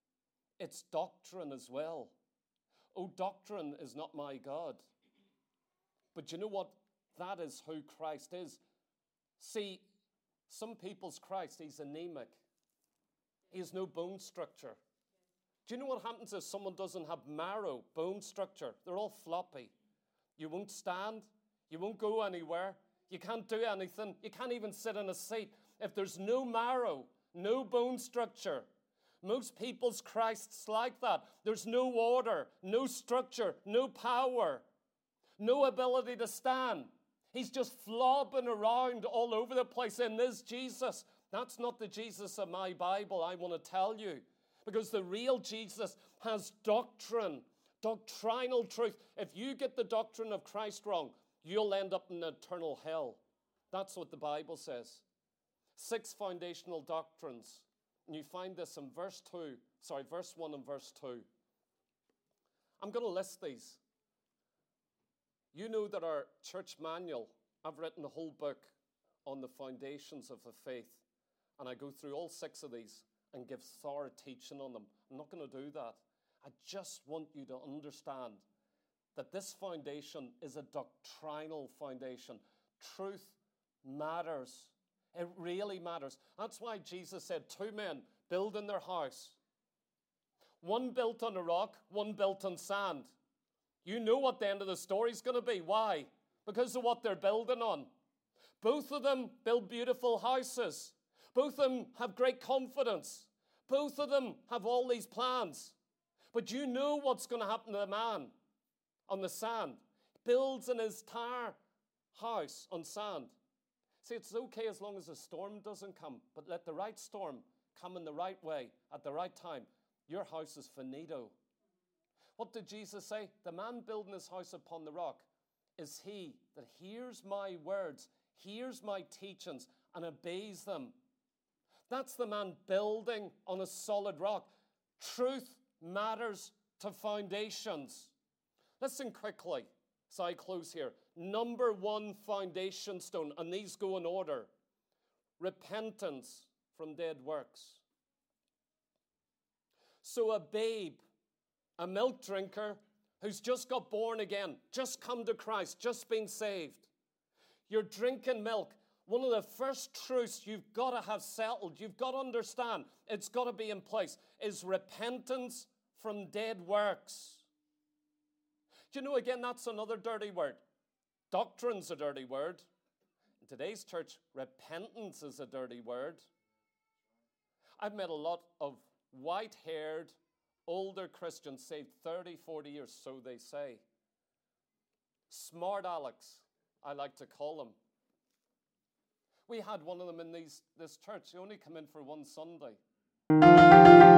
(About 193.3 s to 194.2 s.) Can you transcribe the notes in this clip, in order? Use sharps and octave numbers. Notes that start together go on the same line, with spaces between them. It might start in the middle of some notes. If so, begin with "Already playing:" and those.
Already playing: D#3
F3 F4
F4
F3 G4
F4
F3 G4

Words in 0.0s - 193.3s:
it's doctrine as well. Oh, doctrine is not my God. But you know what? That is who Christ is. See, some people's Christ, he's anemic. He has no bone structure. Do you know what happens if someone doesn't have marrow, bone structure? They're all floppy. You won't stand. You won't go anywhere. You can't do anything. You can't even sit in a seat. If there's no marrow, no bone structure, Most people's Christ's like that. There's no order, no structure, no power, no ability to stand. He's just flopping around all over the place. And this Jesus, that's not the Jesus of my Bible, I want to tell you. Because the real Jesus has doctrine, doctrinal truth. If you get the doctrine of Christ wrong, you'll end up in eternal hell. That's what the Bible says. Six foundational doctrines. And you find this in verse 2, sorry, verse 1 and verse 2. I'm going to list these. You know that our church manual, I've written a whole book on the foundations of the faith. And I go through all six of these and give thorough teaching on them. I'm not going to do that. I just want you to understand that this foundation is a doctrinal foundation. Truth matters. It really matters. That's why Jesus said two men building their house. One built on a rock, one built on sand. You know what the end of the story is going to be. Why? Because of what they're building on. Both of them build beautiful houses. Both of them have great confidence. Both of them have all these plans. But you know what's going to happen to the man on the sand. He builds an entire house on sand. See, it's okay as long as a storm doesn't come, but let the right storm come in the right way at the right time. Your house is finito. What did Jesus say? The man building his house upon the rock is he that hears my words, hears my teachings, and obeys them. That's the man building on a solid rock. Truth matters to foundations. Listen quickly. So I close here. Number one foundation stone, and these go in order repentance from dead works. So a babe, a milk drinker who's just got born again, just come to Christ, just been saved, you're drinking milk. One of the first truths you've got to have settled, you've got to understand, it's got to be in place, is repentance from dead works. Do you know, again, that's another dirty word. Doctrine's a dirty word. In today's church, repentance is a dirty word. I've met a lot of white haired, older Christians saved 30, 40 years, so they say. Smart Alex, I like to call them. We had one of them in these, this church. He only came in for one Sunday.